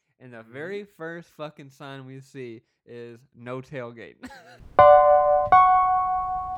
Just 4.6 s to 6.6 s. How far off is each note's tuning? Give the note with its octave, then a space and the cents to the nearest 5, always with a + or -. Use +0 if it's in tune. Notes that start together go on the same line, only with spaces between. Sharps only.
D5 +0 F#5 +0 C6 -20
F#5 +0 C#6 +0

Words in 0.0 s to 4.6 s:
And the Mhm. very first fucking sign we see is no tailgate.